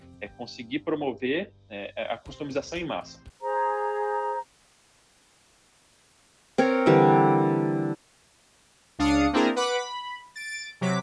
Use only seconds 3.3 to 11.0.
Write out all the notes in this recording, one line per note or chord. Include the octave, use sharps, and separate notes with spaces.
G#4 C5 A#5
C4 A#4 C#5
D3 E3 G3
C#2 D4 F5 D#6 C#7
A#3 C4 D4 E4 G#4 A#4
B4 F#5 B5 D6
B5
A6 D7
C3 F#3 D6 B6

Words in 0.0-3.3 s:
é conseguir promover a customização em massa.